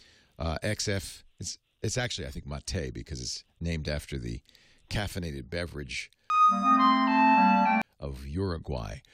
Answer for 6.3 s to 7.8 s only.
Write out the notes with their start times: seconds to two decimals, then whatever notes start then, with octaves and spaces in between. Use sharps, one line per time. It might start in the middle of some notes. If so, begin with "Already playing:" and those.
Already playing: D#6
6.49 G3 A#3
6.63 A3 C4
6.78 C6
7.07 A5
7.36 G3 A#3
7.66 A3 G5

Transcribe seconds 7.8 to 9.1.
of Uruguay,